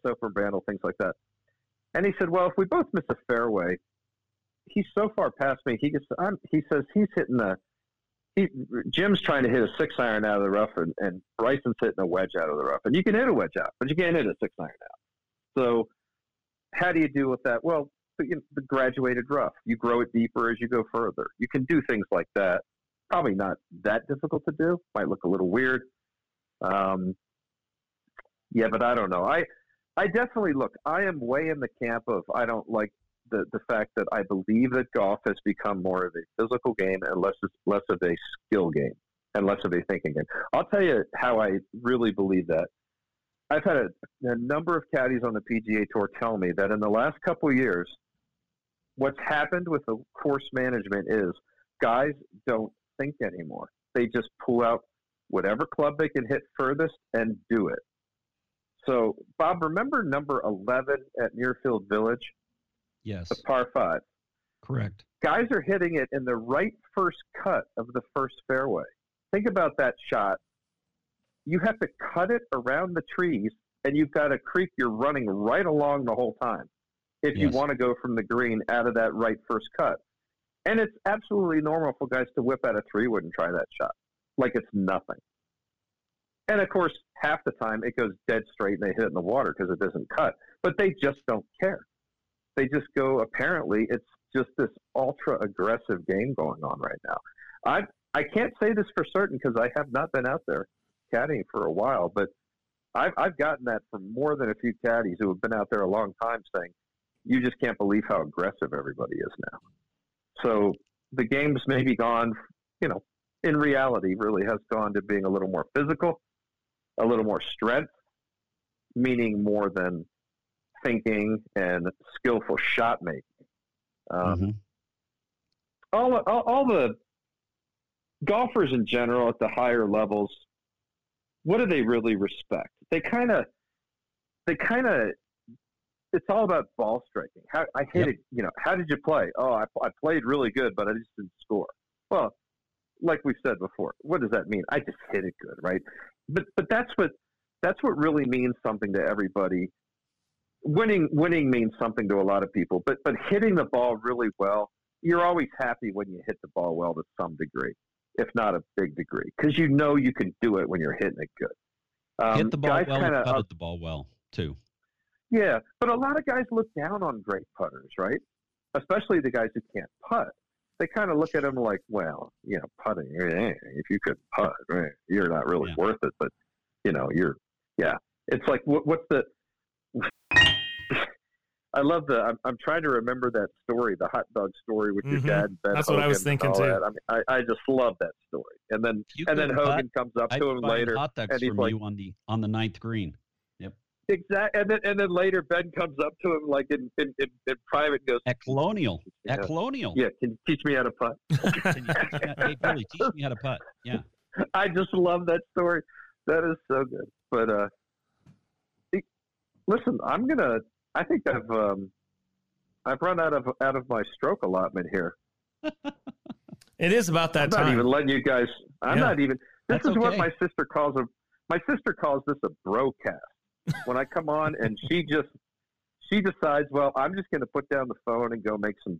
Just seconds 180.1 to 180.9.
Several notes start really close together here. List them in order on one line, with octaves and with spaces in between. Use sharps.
D#7 A#6 F7 G7